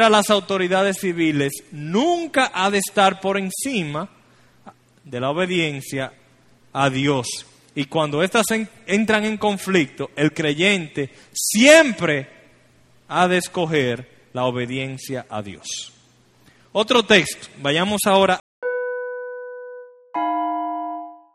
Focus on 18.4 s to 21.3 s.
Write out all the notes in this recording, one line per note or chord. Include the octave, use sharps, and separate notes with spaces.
B4
D#4 F5 G#5 B5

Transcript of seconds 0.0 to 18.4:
a las autoridades civiles nunca ha de estar por encima de la obediencia a Dios. Y cuando éstas en- entran en conflicto, el creyente siempre ha de escoger la obediencia a Dios. Otro texto, vayamos ahora